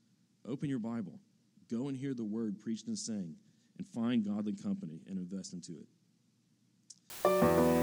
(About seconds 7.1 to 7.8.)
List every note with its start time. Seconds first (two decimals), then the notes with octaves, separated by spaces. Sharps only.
7.25 F#3 D5
7.42 E2
7.58 B3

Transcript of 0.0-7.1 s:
Open your Bible, go and hear the word preached and sang, and find godly company and invest into it.